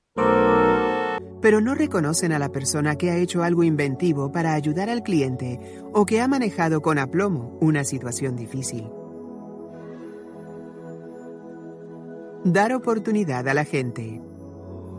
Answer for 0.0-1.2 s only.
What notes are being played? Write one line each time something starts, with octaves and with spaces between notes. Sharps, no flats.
B1 A3 F#4 A4 A#4 C5 D6